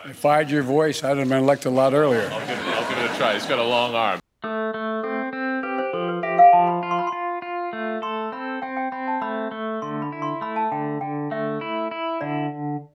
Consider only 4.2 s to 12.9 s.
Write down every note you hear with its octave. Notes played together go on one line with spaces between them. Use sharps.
A3 A4
A3
C4 A4
C4
G4 B4
C5
F3 A4
B4
G4 E5
F5
F3 A5
B5
F4
C6
B5
C6
F4
F4
A3
A4 C6
C4 B5
C4 G5
G5
C4 B5
A5
A3 B5
A3
D3 C6
B5
E4
C6
A3 B5
A5
D3 G5
D3 G5
A3 E5
E4
E4
D3 D5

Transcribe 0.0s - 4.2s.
If I had your voice, I'd have been elected a lot earlier. I'll give, it, I'll give it a try. He's got a long arm.